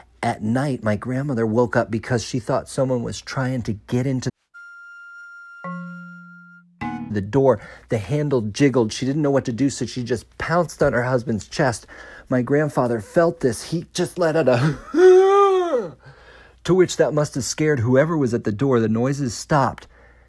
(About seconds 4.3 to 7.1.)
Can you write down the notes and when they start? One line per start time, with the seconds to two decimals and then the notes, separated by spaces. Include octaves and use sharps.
4.54 F6
5.64 F3
6.81 D1 A#3 B3 D#4 F#5 G#5